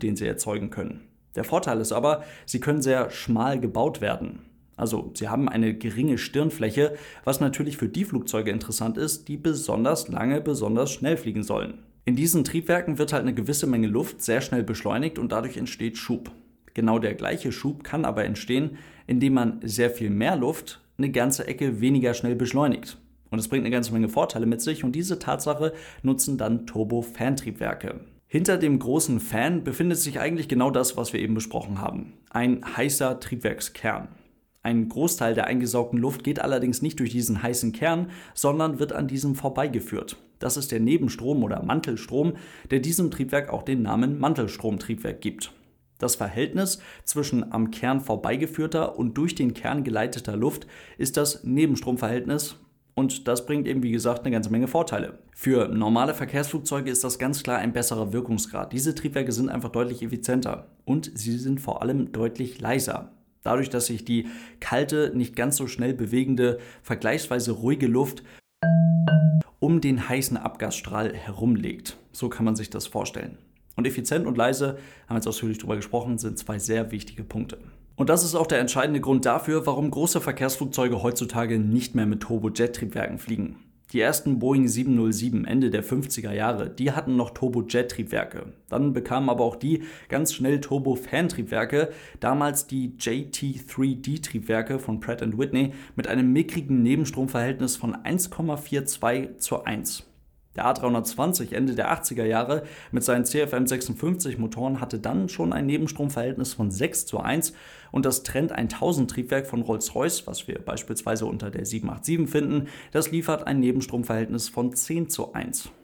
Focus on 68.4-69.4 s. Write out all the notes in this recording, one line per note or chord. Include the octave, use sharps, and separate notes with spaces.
E3
D#3